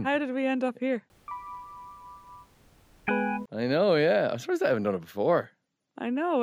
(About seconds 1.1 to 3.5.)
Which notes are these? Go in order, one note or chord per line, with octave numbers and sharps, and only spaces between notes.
B5 D6
G#3 B3 B4 G5 G#5 F#6